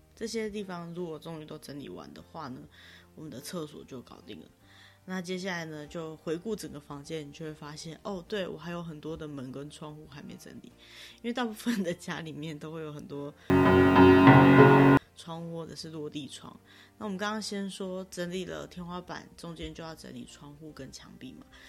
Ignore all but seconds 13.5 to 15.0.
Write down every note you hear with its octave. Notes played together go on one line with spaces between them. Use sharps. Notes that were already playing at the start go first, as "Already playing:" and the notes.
Already playing: F#1 F#2
F#2
F#2
F#1
C#3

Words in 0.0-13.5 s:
这些地方如果终于都整理完的话呢，我们的厕所就搞定了。那接下来呢，就回顾整个房间，你就会发现，哦，对，我还有很多的门跟窗户还没整理，因为大部分的家里面都会有很多